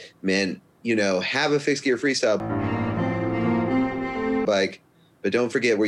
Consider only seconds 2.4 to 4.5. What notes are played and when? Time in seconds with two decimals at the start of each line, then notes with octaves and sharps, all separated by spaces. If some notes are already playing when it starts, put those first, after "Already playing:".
Already playing: A1
2.49 G2
2.62 A#3
2.73 A1
2.97 F3 C4
3.21 A2
3.33 A#3
3.44 F3
3.68 C4 G4
3.92 G4
4.03 C4
4.15 A3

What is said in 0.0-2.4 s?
man. You know, have a fixed gear freestyle